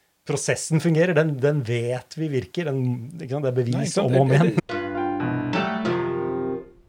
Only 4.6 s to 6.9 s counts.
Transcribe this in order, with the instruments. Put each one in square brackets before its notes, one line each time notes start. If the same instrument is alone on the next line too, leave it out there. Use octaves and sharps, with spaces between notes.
[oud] G2 B4 [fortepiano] F4
[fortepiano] F4 G5
C2 B2
[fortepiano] F#3 G3 [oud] A3 A4
[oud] F#2 C3 D#3 [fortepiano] F3